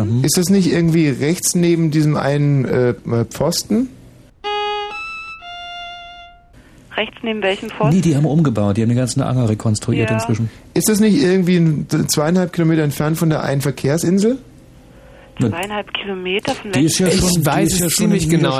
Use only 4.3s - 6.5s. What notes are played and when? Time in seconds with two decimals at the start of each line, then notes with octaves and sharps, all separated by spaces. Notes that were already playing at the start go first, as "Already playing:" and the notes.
4.44 G#4
4.92 E6
5.41 F5